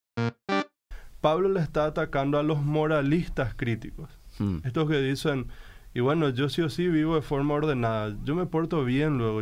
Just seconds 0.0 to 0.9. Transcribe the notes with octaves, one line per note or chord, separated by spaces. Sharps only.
A#2
G3 D4